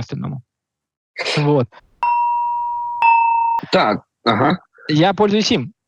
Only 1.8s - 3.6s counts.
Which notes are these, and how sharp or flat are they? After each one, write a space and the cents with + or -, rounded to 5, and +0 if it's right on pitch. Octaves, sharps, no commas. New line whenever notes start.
A#5 +40
A#5 -15